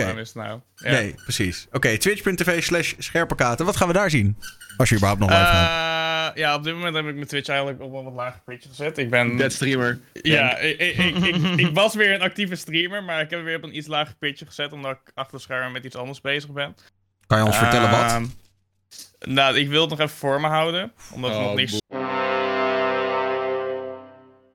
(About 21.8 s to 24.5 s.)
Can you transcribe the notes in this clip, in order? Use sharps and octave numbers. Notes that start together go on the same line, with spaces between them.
G2 C3